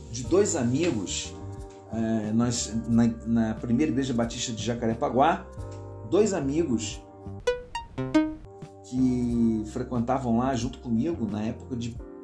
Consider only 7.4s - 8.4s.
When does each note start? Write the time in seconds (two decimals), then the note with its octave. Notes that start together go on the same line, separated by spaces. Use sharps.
7.47 B4
7.75 A#5
7.98 C3
8.14 D#4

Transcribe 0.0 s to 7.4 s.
de dois amigos, é, nós na, na, primeira igreja batista de Jacarepaguá, dois amigos